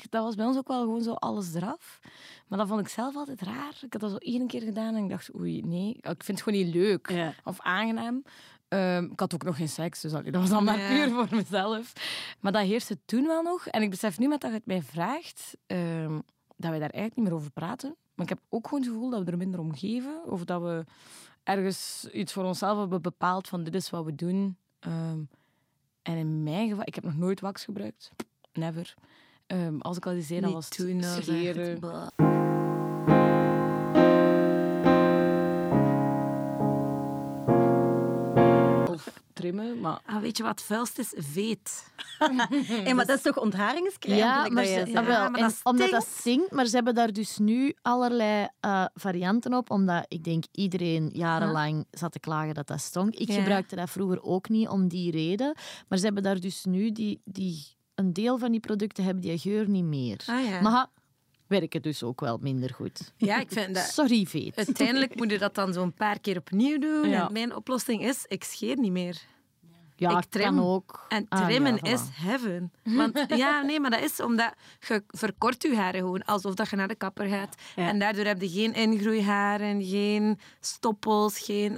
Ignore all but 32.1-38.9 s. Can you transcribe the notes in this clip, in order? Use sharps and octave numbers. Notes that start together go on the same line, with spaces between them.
D#3 G#3 C4 F4
D#3 G#3 C4 F4
F3 C4 D#4
F3 C4 D#4
C#3 G#3 D#4
C#3 G#3 D#4
C3 F3 A#3 C#4 F4
C3 F3 A#3 C#4 F4